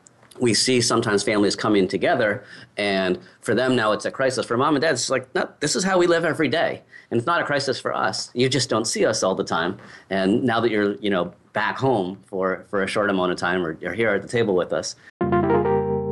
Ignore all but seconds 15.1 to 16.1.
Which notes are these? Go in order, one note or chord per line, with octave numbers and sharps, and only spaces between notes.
F2 C#3 G3 A#3 F4
F4
E4 G4
A#4
F4 G#4
G4 A#4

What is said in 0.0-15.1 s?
we see sometimes families coming together and for them now it's a crisis. For mom and dad it's like no, this is how we live every day. And it's not a crisis for us. You just don't see us all the time. And now that you're you know back home for for a short amount of time or you're here at the table with us